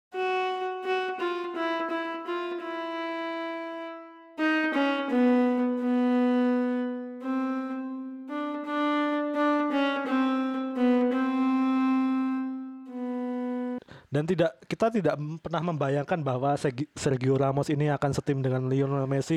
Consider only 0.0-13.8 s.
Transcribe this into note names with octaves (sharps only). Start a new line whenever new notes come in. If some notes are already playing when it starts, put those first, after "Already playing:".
F#4
F#4
F4
E4
E4
F4
E4
D#4
C#4
B3
B3
C4
D4
D4
D4
C#4
C4
B3
C4
B3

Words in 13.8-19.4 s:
dan tidak kita tidak pernah membayangkan bahwa Sergio Ramos ini akan setim dengan Lionel Messi.